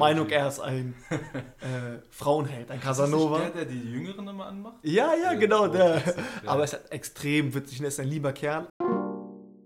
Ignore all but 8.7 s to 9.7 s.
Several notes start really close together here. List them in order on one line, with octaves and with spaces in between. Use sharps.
F4 F#4 A#3 G3 D4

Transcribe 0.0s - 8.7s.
ein Meinung, er ist ein äh, Frauenheld, ein Ist das Casanova. der, der die Jüngeren immer anmacht? Ja, ja, Ja, genau, der. ja. Aber er ist halt extrem witzig. Er ist ein lieber Kerl,